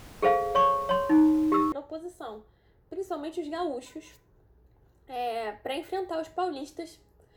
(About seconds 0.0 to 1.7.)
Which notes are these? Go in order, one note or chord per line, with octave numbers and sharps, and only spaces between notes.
G#4 A4 C5 F5
C#5 C#6
C#5 C6
D#4
G4 E6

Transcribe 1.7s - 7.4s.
da oposição principalmente os gaúchos, é, para enfrentar os paulistas